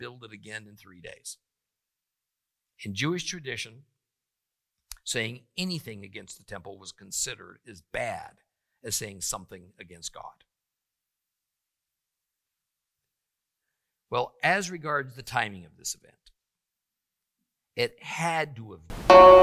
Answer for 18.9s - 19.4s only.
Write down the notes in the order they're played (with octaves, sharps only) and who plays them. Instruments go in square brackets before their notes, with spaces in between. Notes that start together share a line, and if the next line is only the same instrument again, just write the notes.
[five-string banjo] F#3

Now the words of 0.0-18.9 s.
build it again in three days. In Jewish tradition, saying anything against the temple was considered as bad as saying something against God. Well, as regards the timing of this event, it had to have